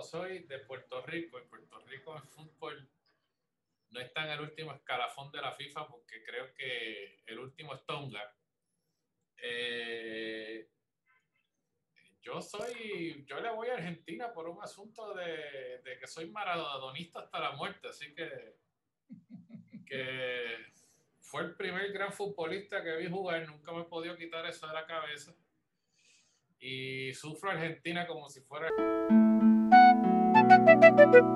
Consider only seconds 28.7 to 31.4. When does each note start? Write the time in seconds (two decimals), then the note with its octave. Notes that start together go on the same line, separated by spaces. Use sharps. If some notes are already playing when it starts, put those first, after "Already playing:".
Already playing: A4
28.78 E4
29.09 A3
29.40 A3
29.72 B3 F#5
30.03 F#3
30.34 B2 A5
30.50 F#5
30.66 D4 E5
30.82 E5
30.97 E4 D5
31.13 B4